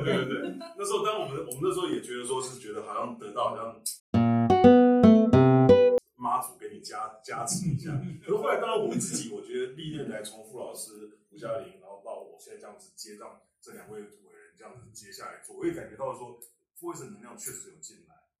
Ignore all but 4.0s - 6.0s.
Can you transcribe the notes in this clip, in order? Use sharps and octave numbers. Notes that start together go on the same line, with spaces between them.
A#2
F#4
B3
A3
C3
B4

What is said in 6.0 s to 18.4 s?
妈祖给你加加持一下。可是后来，当然我们自己，我觉得历练来从傅老师、吴嘉玲，然后到我现在这样子接上这两位伟人这样子接下来做，我也感觉到说 4S 的能量确实有进来。